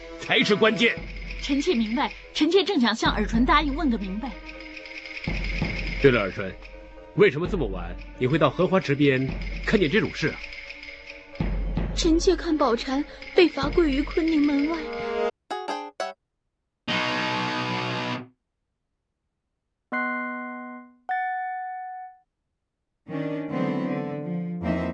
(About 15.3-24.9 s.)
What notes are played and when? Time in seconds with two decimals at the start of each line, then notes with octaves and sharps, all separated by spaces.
15.51 F#4 G#4
15.68 D4 G#4 C5 G5
16.00 G3 C#5 E5 F#5
16.88 B2 D#4
19.92 B3 D#5 C6 F#6 C7
21.09 F#5 A6
23.08 D#3 C#4 D4
23.49 D3 E3 F#3 G#3 B3 C4
23.84 D3
24.22 F3
24.61 E2 F3 A#3 C4 D#4 E5